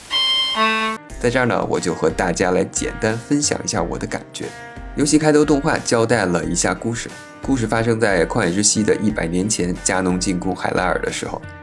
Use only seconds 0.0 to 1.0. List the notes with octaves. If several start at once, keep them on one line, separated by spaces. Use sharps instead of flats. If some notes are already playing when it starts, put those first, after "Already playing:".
C6
A3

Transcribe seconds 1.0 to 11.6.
在这儿呢我就和大家来简单分享一下我的感觉。游戏开头动画交代了一下故事，故事发生在旷野之息的一百年前，加农进攻海拉尔的时候，